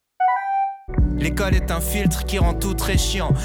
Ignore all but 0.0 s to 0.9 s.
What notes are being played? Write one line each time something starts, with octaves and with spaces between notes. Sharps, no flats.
F#5
B5
G5